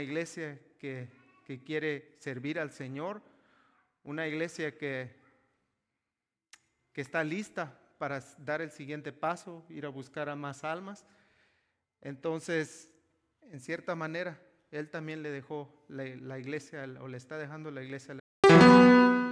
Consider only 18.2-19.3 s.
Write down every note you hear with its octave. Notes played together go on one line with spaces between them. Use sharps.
G4
E3
F#3
B3